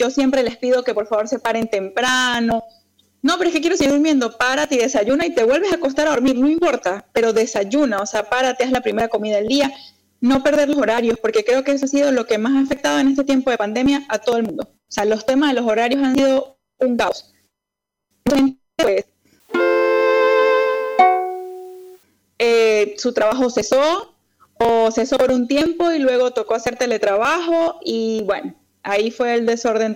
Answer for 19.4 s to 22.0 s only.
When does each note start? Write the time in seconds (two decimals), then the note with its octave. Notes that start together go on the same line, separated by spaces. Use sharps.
19.54 F4 A4 C5
20.99 F#4 F#5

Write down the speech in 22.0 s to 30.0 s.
eh, su trabajo cesó cesó por un tiempo y luego tocó hacer teletrabajo y bueno, ahí fue el desorden